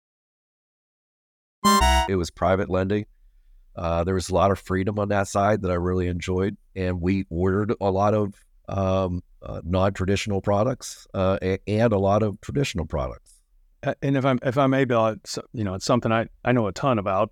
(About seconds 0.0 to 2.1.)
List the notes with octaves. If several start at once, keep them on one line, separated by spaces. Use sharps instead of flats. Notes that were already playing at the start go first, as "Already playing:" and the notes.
G3 G#3 C6
C2 E4 F#5 A#5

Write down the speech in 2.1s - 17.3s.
it was private lending uh, there was a lot of freedom on that side that I really enjoyed, and we ordered a lot of um, uh, non-traditional products uh, and a lot of traditional products. And if I'm if I may, Bill, you know, it's something I, I know a ton about,